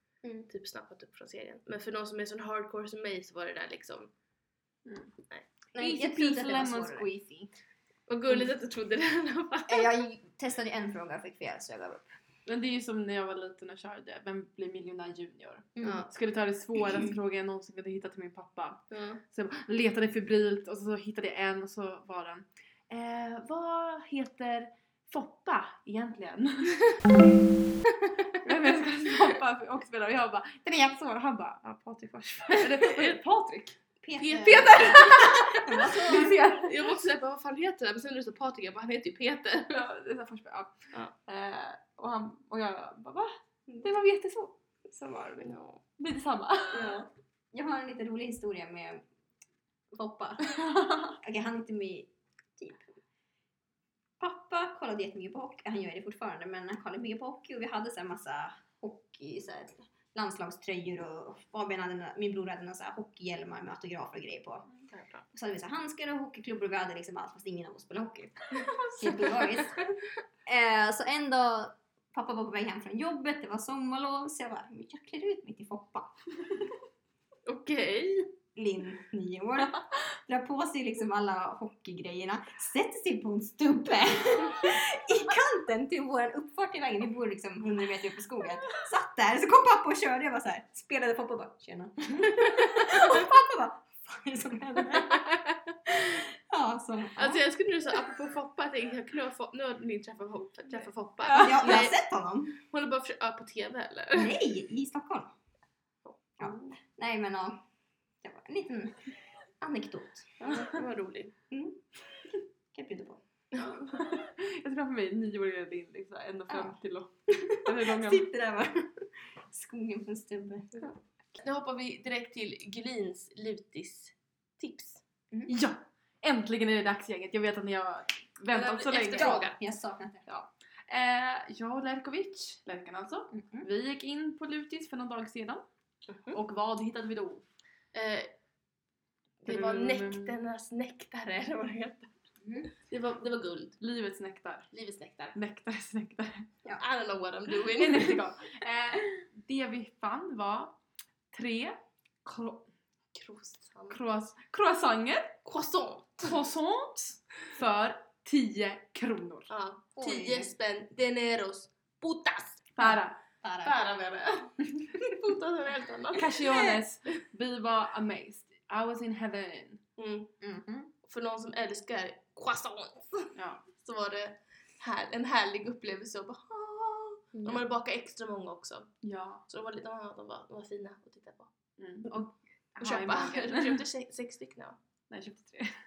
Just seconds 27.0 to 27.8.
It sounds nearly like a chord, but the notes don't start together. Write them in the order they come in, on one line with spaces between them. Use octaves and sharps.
G#3 C5 G3 E4